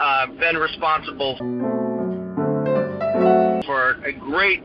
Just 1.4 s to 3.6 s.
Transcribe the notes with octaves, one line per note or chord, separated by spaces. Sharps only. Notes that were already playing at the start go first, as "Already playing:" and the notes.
Already playing: B2 D5
A3 C4
F#2
D3 A3 C4
C5
G2 D5
E5
F#3 A3 C4
E5
F#5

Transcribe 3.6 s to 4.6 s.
for a great